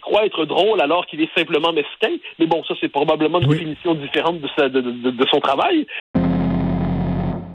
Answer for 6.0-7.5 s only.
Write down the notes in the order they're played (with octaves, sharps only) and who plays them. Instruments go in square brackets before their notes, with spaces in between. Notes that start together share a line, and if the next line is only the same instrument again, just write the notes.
[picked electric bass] F#1 F3 G#3 C4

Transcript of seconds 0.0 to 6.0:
croit être drôle alors qu'il est simplement mesquin. Mais bon, ça, c'est probablement une Oui. définition différente de, sa, de, de, de son travail.